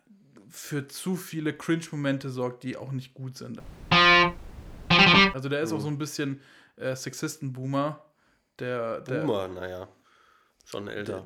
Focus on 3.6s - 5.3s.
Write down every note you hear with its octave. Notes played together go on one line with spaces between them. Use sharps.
F3
F3
G3
F3
G3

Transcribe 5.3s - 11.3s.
Also der ist mhm. auch so ein bisschen äh, Sexisten-Boomer. Der, der, Boomer, naja. Schon älter.